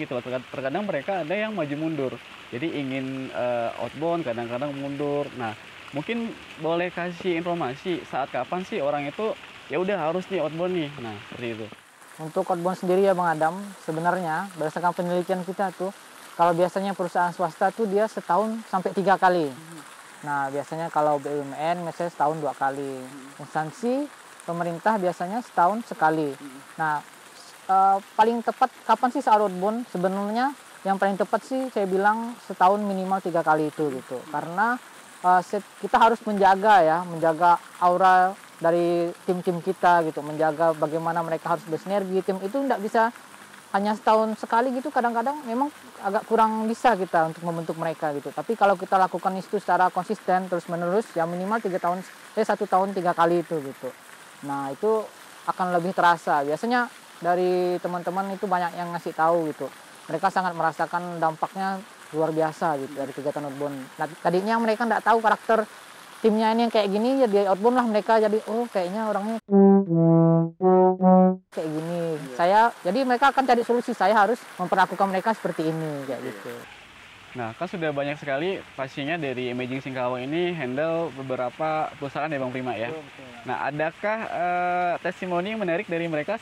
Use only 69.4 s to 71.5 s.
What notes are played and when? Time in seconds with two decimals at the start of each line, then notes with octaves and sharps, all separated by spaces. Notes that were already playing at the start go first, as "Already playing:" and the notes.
69.51 G3
69.89 E3
70.62 F#3
71.01 F#3